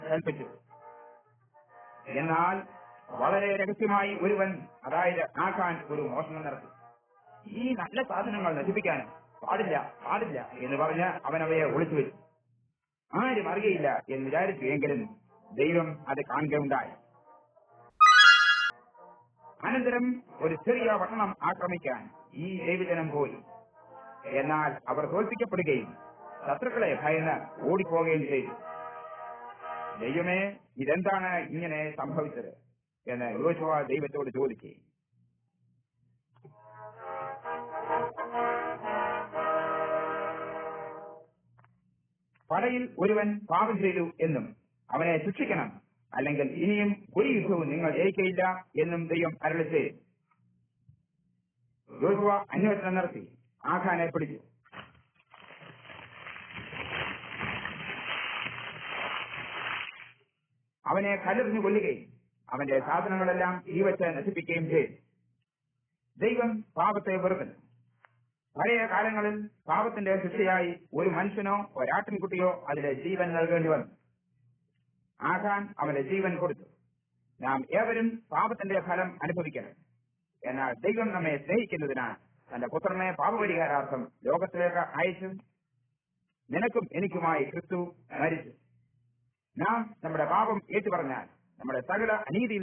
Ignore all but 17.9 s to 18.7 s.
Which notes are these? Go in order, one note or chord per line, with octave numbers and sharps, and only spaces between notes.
D#6
B6
F#6
G#6
F6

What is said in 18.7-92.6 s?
അനന്തരം ഒരു ചെറിയ പട്ടണം ആക്രമിക്കാൻ ഈ ദൈവജനം പോയി. എന്നാൽ അവർ തോൽപ്പിക്കപ്പെടുകയും ശത്രുക്കളെ ഭയന്ന് ഓടിപ്പോവുകയും ചെയ്തു. ദൈവമേ ഇതെന്താണ് ഇങ്ങനെ സംഭവിച്ചത് എന്ന് യോശുവ ദൈവത്തോട് ചോദിച്ചു പടയിൽ ഒരുവൻ പാപം ചെയ്തു എന്നും അവനെ ശിക്ഷിക്കണം അല്ലെങ്കിൽ ഇനിയും ഒരു യുദ്ധവും നിങ്ങൾ ജയിക്കയില്ല എന്നും ദൈവം അരളിച്ച് യോശുവ അന്വേഷണം നടത്തി. ആഖാനെ പിടിച്ചു അവനെ കല്ലെറിഞ്ഞു കൊല്ലുകയും അവന്റെ സാധനങ്ങളെല്ലാം ഈ വെച്ച് നശിപ്പിക്കുകയും ചെയ്തു ദൈവം പാപത്തെ വെറുക്കുന്നു. പഴയ കാലങ്ങളിൽ പാപത്തിന്റെ ശിക്ഷയായി ഒരു മനുഷ്യനോ ഒരാട്ടിൻകുട്ടിയോ അതിലെ ജീവൻ നൽകേണ്ടി വന്നു. ആഖാൻ അവന്റെ ജീവൻ കൊടുത്തു. നാം ഏവരും പാപത്തിന്റെ ഫലം അനുഭവിക്കണം. എന്നാൽ ദൈവം നമ്മെ സ്നേഹിക്കുന്നതിനാൽ തന്റെ പുത്രനെ പാപപരിഹാരാർത്ഥം ലോകത്തിലേക്ക് അയച്ചു നിനക്കും എനിക്കുമായി ക്രിസ്തു മരിച്ചു. നാം നമ്മുടെ പാപം ഏറ്റുപറഞ്ഞാൽ നമ്മുടെ സകല അനീതിയിൽ